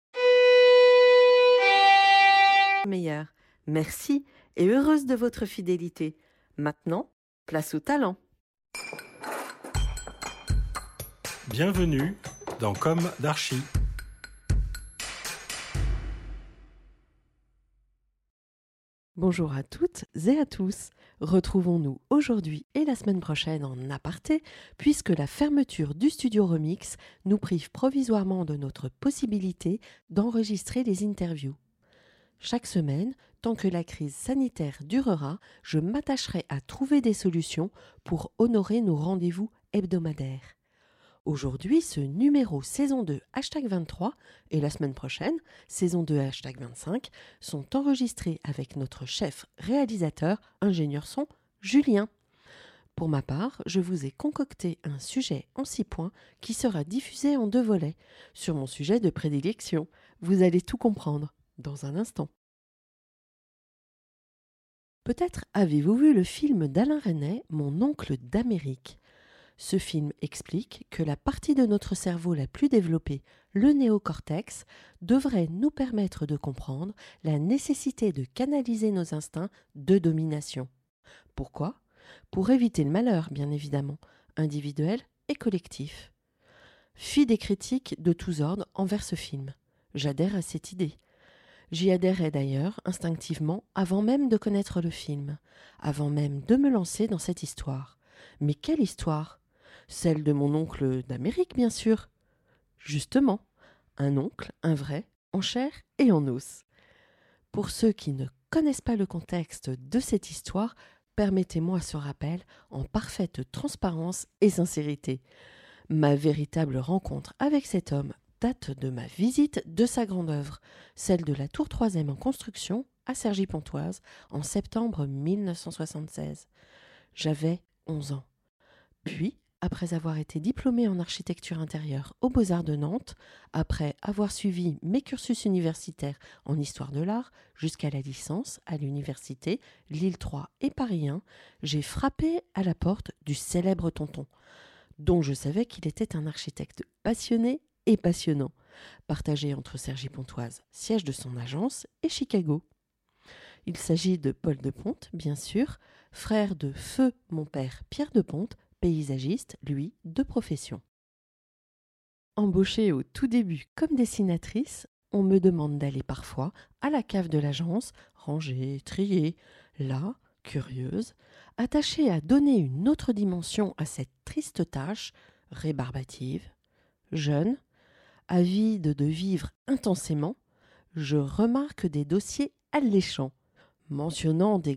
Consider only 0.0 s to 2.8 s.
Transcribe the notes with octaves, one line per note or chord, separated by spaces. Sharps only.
B4
G4